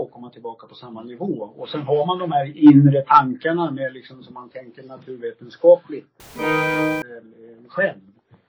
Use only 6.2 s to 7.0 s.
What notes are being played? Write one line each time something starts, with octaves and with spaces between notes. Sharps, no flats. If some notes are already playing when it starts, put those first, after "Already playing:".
D#3 D#4 B4 G5